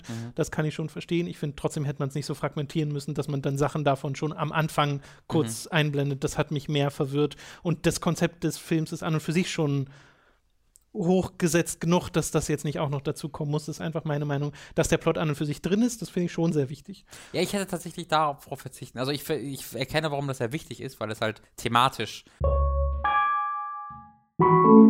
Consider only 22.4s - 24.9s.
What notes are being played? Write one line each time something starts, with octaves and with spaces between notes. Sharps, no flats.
C#2 C#5
G#5 D6 G#6
E3 F#4 B5 C#6
A3 C#4 A4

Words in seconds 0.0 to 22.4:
Mhm. Das kann ich schon verstehen. Ich finde, trotzdem hätte man es nicht so fragmentieren müssen, dass man dann Sachen davon schon am Anfang kurz Mhm. einblendet. Das hat mich mehr verwirrt. Und das Konzept des Films ist an und für sich schon hochgesetzt genug, dass das jetzt nicht auch noch dazu kommen muss. Das ist einfach meine Meinung. Dass der Plot an und für sich drin ist, das finde ich schon sehr wichtig. Ja, ich hätte tatsächlich darauf verzichten. Also ich, ich erkenne, warum das sehr wichtig ist, weil es halt thematisch